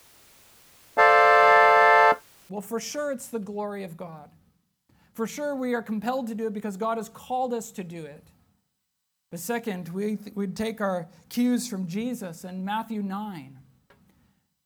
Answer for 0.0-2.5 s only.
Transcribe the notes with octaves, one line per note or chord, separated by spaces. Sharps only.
A4 C5 D5 F5 A5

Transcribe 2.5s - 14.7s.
Well, for sure, it's the glory of God. For sure, we are compelled to do it because God has called us to do it. But second, we would take our cues from Jesus in Matthew 9.